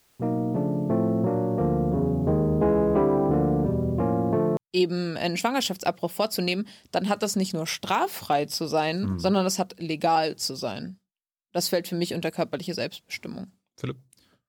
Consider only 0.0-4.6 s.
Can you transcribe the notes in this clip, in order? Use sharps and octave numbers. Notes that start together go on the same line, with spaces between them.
B2 F#3 A#3 D#4
C#3 F3 A3 D4
A2 F3 A3 C4
A#2 F#3 A#3 D4
D2 D3 F3 A#3
E2 C#3 F#3
D#2 D#3 G#3
C#2 C#3 E3 G#3
D3 G3 C4 E4 G4
D2 D3 F3 A#3
E2 B2 G3
A2 F3 A#3 C#4 F4
D3 F3 A3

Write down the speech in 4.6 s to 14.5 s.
eben einen Schwangerschaftsabbruch vorzunehmen, dann hat das nicht nur straffrei zu sein, Mhm. sondern das hat legal zu sein. Das fällt für mich unter körperliche Selbstbestimmung. Philipp?